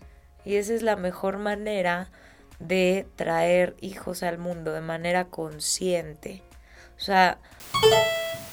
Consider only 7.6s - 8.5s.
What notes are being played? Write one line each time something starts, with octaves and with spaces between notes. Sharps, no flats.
C#6
A4
E5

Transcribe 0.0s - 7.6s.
Y esa es la mejor manera de traer hijos al mundo de manera consciente. O sea,